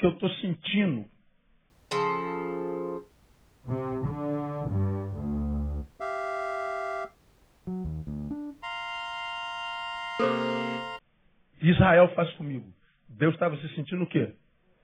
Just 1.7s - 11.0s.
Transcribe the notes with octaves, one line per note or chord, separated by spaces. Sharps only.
C#3 F3 A4
C3
D3
G2
D2
G4 E5 F5
F#3
D#2
D2
D4
F5 A#5 C6
C3 A#3 A4 C5 D6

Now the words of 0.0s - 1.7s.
que eu estou sentindo.